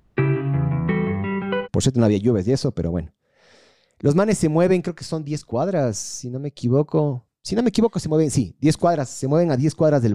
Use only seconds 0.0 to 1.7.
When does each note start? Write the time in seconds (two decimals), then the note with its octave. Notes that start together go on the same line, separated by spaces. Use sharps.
0.18 C#3 E4 G4
0.36 C#3
0.53 E2
0.71 E2
0.89 G3 F#4 A4
1.07 G2
1.24 G3
1.42 G3
1.52 B4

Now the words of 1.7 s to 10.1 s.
Por cierto, no había lluvias y eso, pero bueno. Los manes se mueven, creo que son 10 cuadras, si no me equivoco. Si no me equivoco, se mueven, sí, 10 cuadras, se mueven a 10 cuadras del